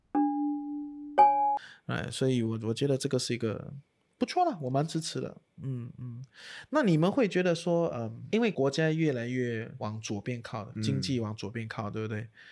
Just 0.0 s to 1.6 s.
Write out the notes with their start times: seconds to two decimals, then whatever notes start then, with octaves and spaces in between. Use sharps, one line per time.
0.15 D4
1.18 C#5 G#5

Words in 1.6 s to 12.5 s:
哎，所以我我觉得这个是一个不错了，我蛮支持的。嗯嗯，那你们会觉得说，嗯，因为国家越来越往左边靠，经济往左边靠，对不对？